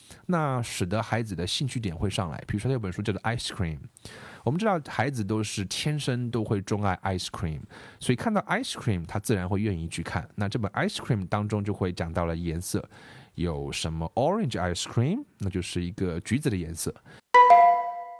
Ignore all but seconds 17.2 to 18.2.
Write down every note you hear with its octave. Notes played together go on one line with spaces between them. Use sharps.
B4 B5 B6
F5